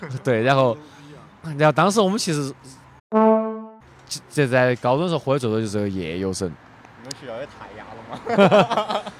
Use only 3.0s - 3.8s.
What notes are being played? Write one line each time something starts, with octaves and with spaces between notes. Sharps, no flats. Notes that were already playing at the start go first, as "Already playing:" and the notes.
A3